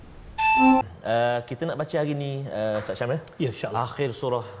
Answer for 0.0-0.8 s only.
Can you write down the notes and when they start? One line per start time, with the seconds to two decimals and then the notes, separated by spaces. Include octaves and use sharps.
0.38 A5
0.58 C4